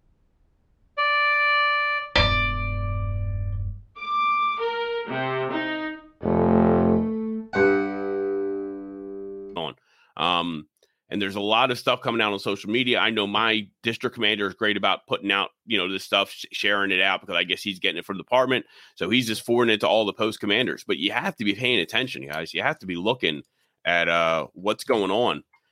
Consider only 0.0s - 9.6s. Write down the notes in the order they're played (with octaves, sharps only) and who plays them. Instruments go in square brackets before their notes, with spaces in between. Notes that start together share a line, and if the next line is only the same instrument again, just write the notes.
[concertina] D5
[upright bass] E1 G2 [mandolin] D5
[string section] D6
A#4
C3
D#4
[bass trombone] F1 [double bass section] A3
[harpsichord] G2 F#5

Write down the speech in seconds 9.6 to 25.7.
on. Um, and there's a lot of stuff coming out on social media. I know my district commander is great about putting out, you know, this stuff, sh- sharing it out because I guess he's getting it from the department. So he's just forwarding it to all the post commanders. But you have to be paying attention, guys. You have to be looking at uh, what's going on